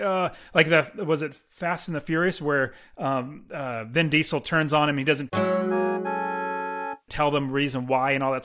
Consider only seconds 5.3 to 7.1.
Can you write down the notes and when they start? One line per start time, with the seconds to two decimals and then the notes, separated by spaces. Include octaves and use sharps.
5.33 F#3 G#3 E4 C#5
5.71 A#3 G#5
6.05 C#4 A4 G#5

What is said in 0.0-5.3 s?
uh, like that was it Fast and the Furious where um, uh, Vin Diesel turns on him. He doesn't